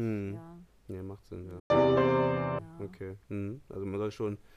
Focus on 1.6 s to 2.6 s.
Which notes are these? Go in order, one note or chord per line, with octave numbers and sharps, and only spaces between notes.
E2 C3 E3 D5
C5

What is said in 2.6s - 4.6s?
ja. Okay. Mhm. Also man soll schon,